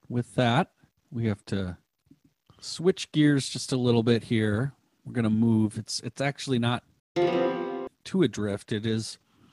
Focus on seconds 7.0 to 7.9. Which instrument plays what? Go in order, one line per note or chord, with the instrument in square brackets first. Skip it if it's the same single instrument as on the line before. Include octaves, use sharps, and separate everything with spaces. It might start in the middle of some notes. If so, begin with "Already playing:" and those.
[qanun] F3
G3
B3
C4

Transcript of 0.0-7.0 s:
With that, we have to switch gears just a little bit here. We're going to move. It's it's actually not